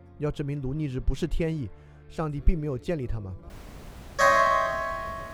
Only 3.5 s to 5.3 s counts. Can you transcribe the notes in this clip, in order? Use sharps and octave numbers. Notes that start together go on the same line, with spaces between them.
C#5 D#5 E5 G5 C6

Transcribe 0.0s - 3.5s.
要证明奴隶制不是天意，上帝并没有建立它吗？